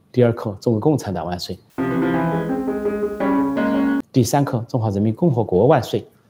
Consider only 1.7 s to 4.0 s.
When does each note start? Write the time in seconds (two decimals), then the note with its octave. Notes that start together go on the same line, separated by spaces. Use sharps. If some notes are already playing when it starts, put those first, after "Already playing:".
1.78 C3 F3
1.91 E3
1.96 C3
2.02 F3
2.14 E3
2.32 G#3
2.49 C4
2.67 G#3
2.85 G#3
3.03 G#3
3.20 G3 C#4
3.38 C#3
3.56 G#3 A#3
3.74 C#4